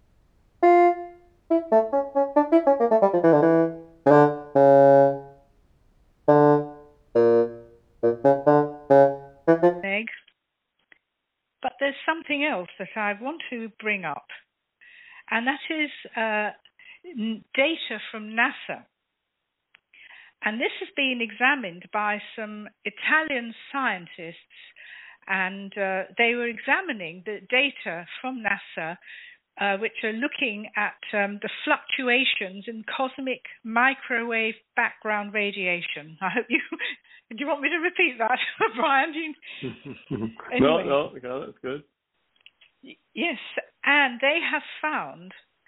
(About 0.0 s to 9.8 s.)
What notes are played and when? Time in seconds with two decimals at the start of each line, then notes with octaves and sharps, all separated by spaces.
0.63 F4
1.51 E4
1.72 A3
1.93 C#4
2.16 C#4
2.36 D4
2.52 E4
2.67 C#4
2.80 A#3
2.91 A3
3.02 G3
3.13 F3
3.24 E3
3.33 D3
3.42 E3
4.06 C#3
4.11 D3
4.55 C#3
6.28 D3
7.15 A#2
8.03 A#2
8.25 C#3
8.46 D3
8.90 C#3
9.48 E3
9.63 F3